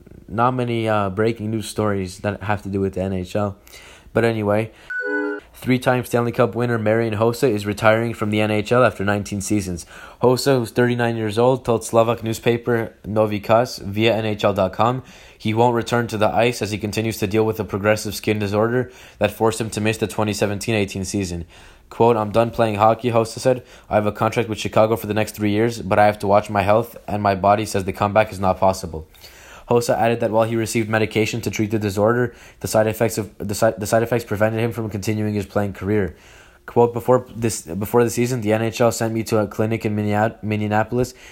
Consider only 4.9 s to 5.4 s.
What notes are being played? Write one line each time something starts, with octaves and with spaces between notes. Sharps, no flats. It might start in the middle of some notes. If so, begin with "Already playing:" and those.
Already playing: F#6
D4 G#4 B4
F6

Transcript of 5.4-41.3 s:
Three time Stanley Cup winner Marian Hossa is retiring from the NHL after 19 seasons. Hossa, who's 39 years old, told Slovak newspaper Nový čas via NHL.com he won't return to the ice as he continues to deal with a progressive skin disorder that forced him to miss the 2017 18 season. Quote, I'm done playing hockey, Hossa said. I have a contract with Chicago for the next three years, but I have to watch my health, and my body says the comeback is not possible. Hossa added that while he received medication to treat the disorder, the side effects of the side, the side effects prevented him from continuing his playing career. Quote before this before the season, the NHL sent me to a clinic in Minneapolis